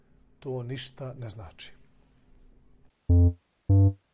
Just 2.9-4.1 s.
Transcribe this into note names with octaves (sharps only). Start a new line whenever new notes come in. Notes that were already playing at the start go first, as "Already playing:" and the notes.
F2
G2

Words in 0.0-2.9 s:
to ništa ne znači.